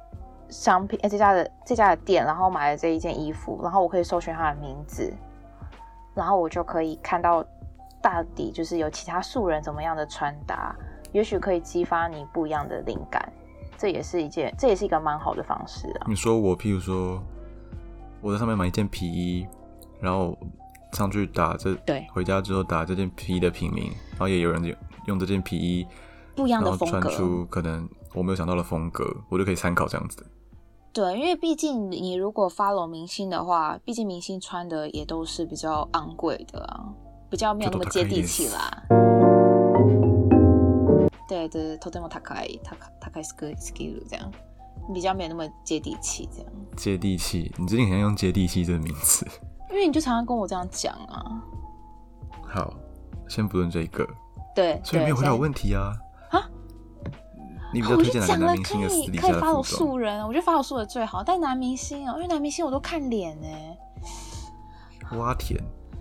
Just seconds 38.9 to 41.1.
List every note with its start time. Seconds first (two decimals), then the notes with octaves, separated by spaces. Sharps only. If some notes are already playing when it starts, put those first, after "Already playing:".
Already playing: A2 F#3 A#3 D4 F4
39.19 F#3 A#3 D4 F4
39.75 G#2 B2 G#3 C4
40.03 F#2
40.31 F2 B2 G#3 C4
40.87 D#3 F#3 A3 D4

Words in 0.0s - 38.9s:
商品，哎，这家的这家的店，然后买了这一件衣服，然后我可以搜寻它的名字，然后我就可以看到。到底就是有其他素人怎么样的穿搭，也许可以激发你不一样的灵感，这也是一件，这也是一个蛮好的方式啊。你说我，譬如说我在上面买一件皮衣，然后上去打这，对，回家之后打这件皮衣的品名，然后也有人用用这件皮衣不一样的风格，穿出可能我没有想到的风格，我就可以参考这样子。对，因为毕竟你如果 follow 明星的话，毕竟明星穿的也都是比较昂贵的啊。比较没有那么接地气啦，